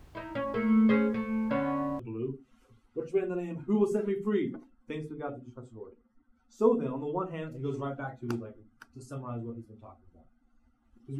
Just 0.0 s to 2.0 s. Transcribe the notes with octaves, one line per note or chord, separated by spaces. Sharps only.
D#4 E4
C#4
A3 A#3
C#4 G#4 C5
A3
D3 B3 C#4